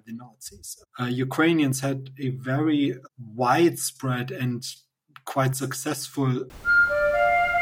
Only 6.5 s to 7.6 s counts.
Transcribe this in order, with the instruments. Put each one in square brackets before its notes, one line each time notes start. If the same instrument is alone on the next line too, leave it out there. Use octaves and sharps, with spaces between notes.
[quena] F6
D5
F5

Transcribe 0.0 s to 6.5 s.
the Nazis. Uh, Ukrainians had a very widespread and quite successful